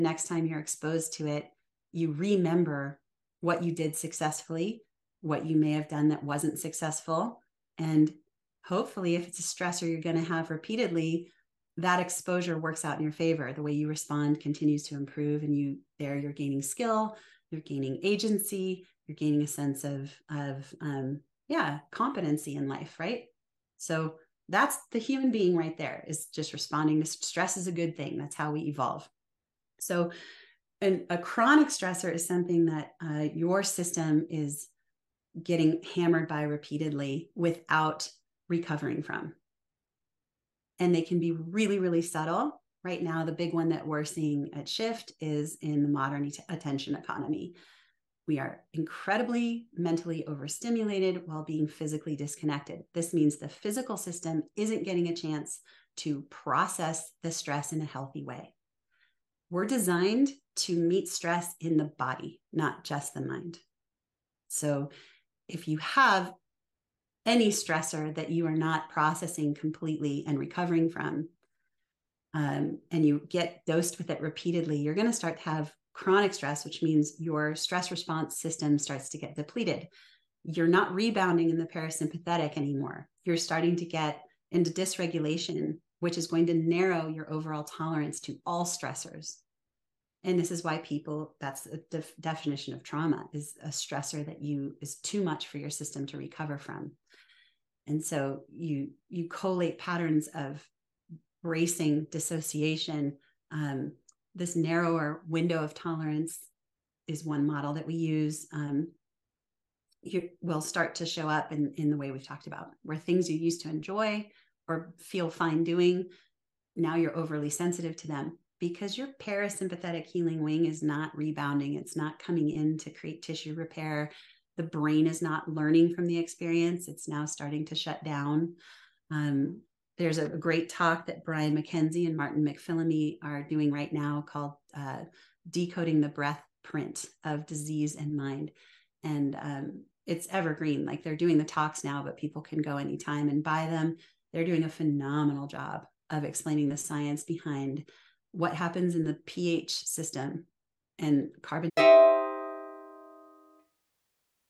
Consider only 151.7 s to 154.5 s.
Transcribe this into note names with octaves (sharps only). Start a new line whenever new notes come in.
D#4 G4 C5 D#5 E5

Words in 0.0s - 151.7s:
next time you're exposed to it, you remember what you did successfully, what you may have done that wasn't successful. And hopefully, if it's a stressor you're going to have repeatedly, that exposure works out in your favor. The way you respond continues to improve, and you there you're gaining skill, you're gaining agency, you're gaining a sense of of um, yeah competency in life, right? So that's the human being right there is just responding to stress is a good thing. That's how we evolve. So and a chronic stressor is something that uh, your system is getting hammered by repeatedly without recovering from. And they can be really, really subtle. Right now, the big one that we're seeing at Shift is in the modern attention economy. We are incredibly mentally overstimulated while being physically disconnected. This means the physical system isn't getting a chance to process the stress in a healthy way. We're designed to meet stress in the body, not just the mind. So if you have any stressor that you are not processing completely and recovering from, um, and you get dosed with it repeatedly, you're going to start to have chronic stress, which means your stress response system starts to get depleted. You're not rebounding in the parasympathetic anymore. You're starting to get into dysregulation, which is going to narrow your overall tolerance to all stressors and this is why people that's the def- definition of trauma is a stressor that you is too much for your system to recover from and so you you collate patterns of bracing dissociation. Um, this narrower window of tolerance is one model that we use. Um, will start to show up in, in the way we've talked about, where things you used to enjoy or feel fine doing, now you're overly sensitive to them because your parasympathetic healing wing is not rebounding. It's not coming in to create tissue repair. The brain is not learning from the experience. It's now starting to shut down. Um, there's a, great talk that Brian Mackenzie and Martin McPhillamy are doing right now called uh, Decoding the Breath Print of Disease and Mind. And um, it's evergreen. Like they're doing the talks now, but people can go anytime and buy them. They're doing a phenomenal job of explaining the science behind what happens in the pH system and carbon